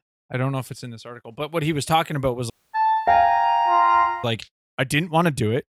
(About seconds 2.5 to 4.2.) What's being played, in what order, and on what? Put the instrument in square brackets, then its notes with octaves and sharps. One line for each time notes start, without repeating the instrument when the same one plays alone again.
[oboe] A5
[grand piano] F5 [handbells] G5 G#5 [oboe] A#5
[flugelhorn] F4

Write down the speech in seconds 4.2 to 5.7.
like, I didn't want to do it.